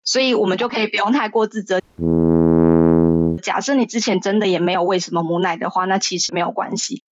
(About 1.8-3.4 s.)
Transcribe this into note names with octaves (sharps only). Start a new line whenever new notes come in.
E2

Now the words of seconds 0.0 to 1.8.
所以我们就可以不用太过自责。